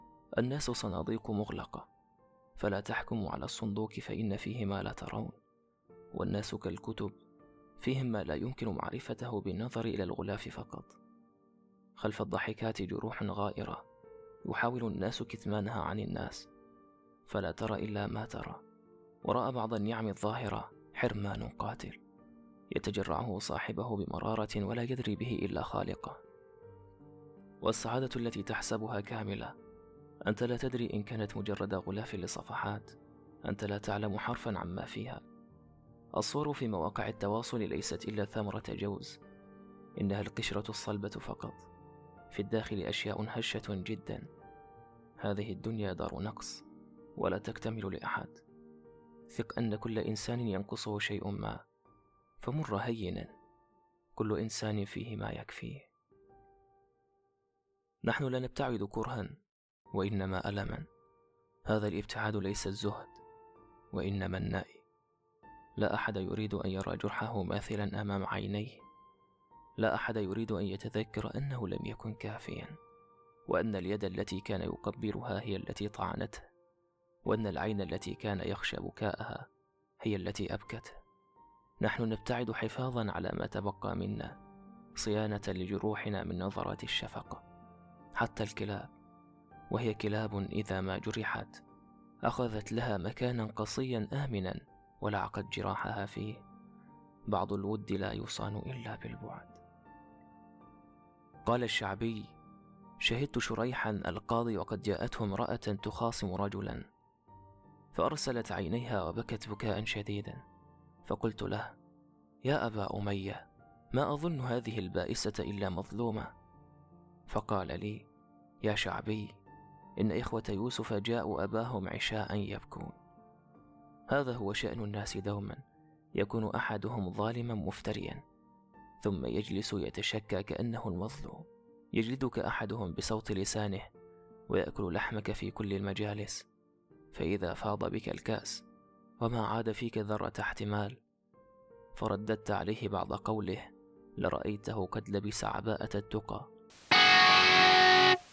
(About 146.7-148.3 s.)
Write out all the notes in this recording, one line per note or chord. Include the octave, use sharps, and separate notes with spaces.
F#4 G#4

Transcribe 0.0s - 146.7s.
الناس صناديق مغلقة فلا تحكموا على الصندوق فإن فيه ما لا ترون. والناس كالكتب فيهم ما لا يمكن معرفته بالنظر إلى الغلاف فقط. خلف الضحكات جروح غائرة. يحاول الناس كتمانها عن الناس فلا ترى إلا ما ترى. وراء بعض النعم الظاهرة حرمان قاتل يتجرعه صاحبه بمرارة ولا يدري به إلا خالقه. والسعادة التي تحسبها كاملة أنت لا تدري إن كانت مجرد غلاف لصفحات أنت لا تعلم حرفا عما فيها. الصور في مواقع التواصل ليست إلا ثمرة جوز إنها القشرة الصلبة فقط. في الداخل أشياء هشة جدا. هذه الدنيا دار نقص ولا تكتمل لأحد. ثق أن كل إنسان ينقصه شيء ما فمر هينا. كل إنسان فيه ما يكفيه. نحن لا نبتعد كرها وإنما ألما. هذا الابتعاد ليس الزهد وإنما النأي. لا أحد يريد أن يرى جرحه ماثلا أمام عينيه. لا أحد يريد أن يتذكر أنه لم يكن كافيا وأن اليد التي كان يقبلها هي التي طعنته وأن العين التي كان يخشى بكاءها هي التي أبكته نحن نبتعد حفاظا على ما تبقى منا صيانة لجروحنا من نظرات الشفقة حتى الكلاب وهي كلاب إذا ما جرحت أخذت لها مكانا قصيا آمنا ولعقت جراحها فيه. بعض الود لا يصان إلا بالبعد. قال الشعبي شهدت شريحا القاضي وقد جاءته امرأة تخاصم رجلا فأرسلت عينيها وبكت بكاء شديدا فقلت له يا أبا أمية ما أظن هذه البائسة إلا مظلومة. فقال لي يا شعبي إن إخوة يوسف جاءوا أباهم عشاء يبكون. هذا هو شأن الناس دوما يكون أحدهم ظالما مفتريا. ثم يجلس يتشكى كأنه المظلوم. يجلدك أحدهم بصوت لسانه ويأكل لحمك في كل المجالس. فإذا فاض بك الكأس وما عاد فيك ذرة احتمال. فرددت عليه بعض قوله لرأيته قد لبس عباءة التقى